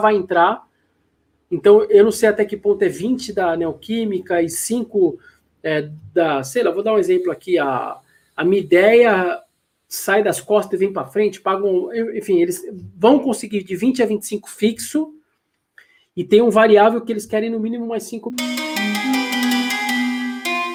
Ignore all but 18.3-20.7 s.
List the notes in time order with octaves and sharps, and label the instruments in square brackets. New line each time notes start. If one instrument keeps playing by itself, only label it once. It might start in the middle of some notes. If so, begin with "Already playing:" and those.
Already playing: [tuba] B3
[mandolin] D#4
D#4
[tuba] G#3 [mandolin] G4
[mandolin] G#4
[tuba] C4
[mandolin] G4 B4
[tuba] B3 [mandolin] G4 B4
[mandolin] G#4
G4 B4
G#4
[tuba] B3 [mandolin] G4
[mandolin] F4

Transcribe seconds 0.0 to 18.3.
vai entrar. Então, eu não sei até que ponto é 20 da Neoquímica e 5 é, da, sei lá, vou dar um exemplo aqui, a, a minha ideia sai das costas e vem para frente, pagam, enfim, eles vão conseguir de 20 a 25 fixo e tem um variável que eles querem no mínimo mais 5